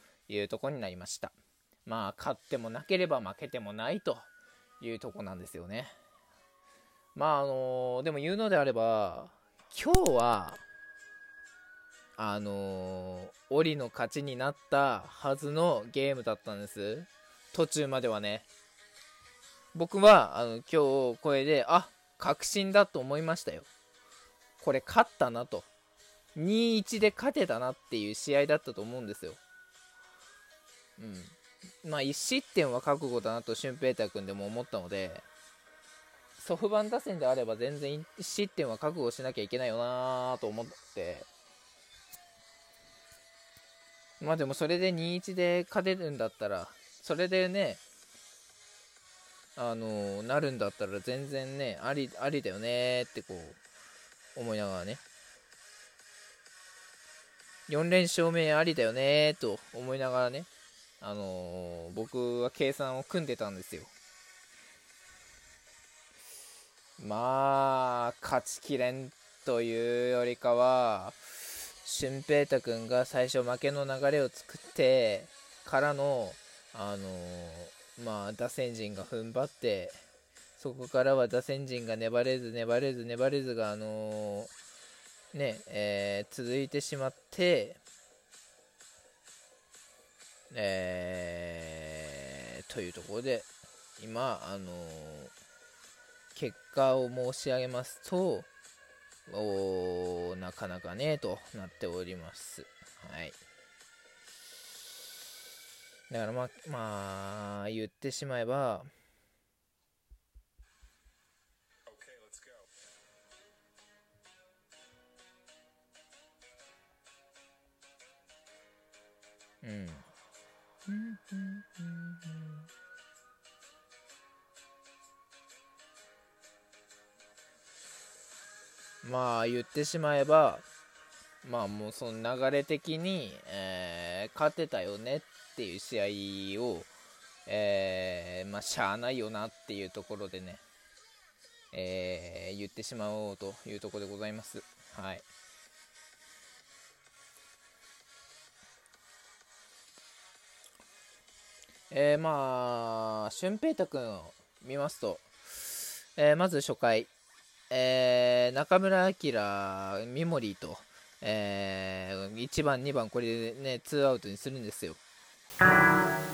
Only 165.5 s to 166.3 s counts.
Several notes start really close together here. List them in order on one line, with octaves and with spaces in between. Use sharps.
F#3 D3 D#3 E4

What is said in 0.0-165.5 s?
いうとこになりました。まあ、勝ってもなければ負けてもないというとこなんですよね。まあ、あのでも言うのであれば、今日は、あのー、リの勝ちになったはずのゲームだったんです。途中まではね。僕は、あの、今日これで、あ、確信だと思いましたよ。これ勝ったなと。2-1で勝てたなっていう試合だったと思うんですよ。うん。まあ、1失点は覚悟だなと、シュンペーター君でも思ったので、ソフバン打線であれば全然1失点は覚悟しなきゃいけないよなと思って、まあでもそれで2-1で勝てるんだったら、それでね、あのなるんだったら全然ね、あり、ありだよねってこう、思いながらね。4連勝目ありだよねと思いながらね、あのー、僕は計算を組んでたんですよ。まあ、勝ちきれんというよりかは、俊平太くんが最初負けの流れを作ってからの、あのー、まあ、打線陣が踏ん張って、そこからは打線陣が粘れず粘れず粘れずが、あのー、ね、えー、続いてしまって、えー、というところで、今、あのー、結果を申し上げますと、おなかなかね、となっております。はい。だからまあ、まあ、言ってしまえば、うん。まあ言ってしまえば、まあもうその流れ的に、えー、勝てたよねっていう試合を、えー、まあしゃあないよなっていうところでね、えー、言ってしまおうというところでございます。はい。えー、まあ、俊平太くんを見ますと、えー、まず初回、えー、中村晃、三森と、えー、1番、2番、これでね、2アウトにするんですよ。